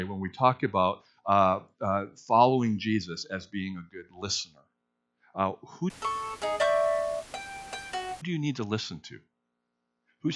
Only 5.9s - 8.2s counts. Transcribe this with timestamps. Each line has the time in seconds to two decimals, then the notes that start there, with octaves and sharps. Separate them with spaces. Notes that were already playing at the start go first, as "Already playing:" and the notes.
6.02 A4 C#6
6.42 D#4 G#4
6.60 D5 E5 C#6 G6
7.34 G5
7.73 G5
7.93 F#4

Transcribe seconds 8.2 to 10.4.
do you need to listen to? Who's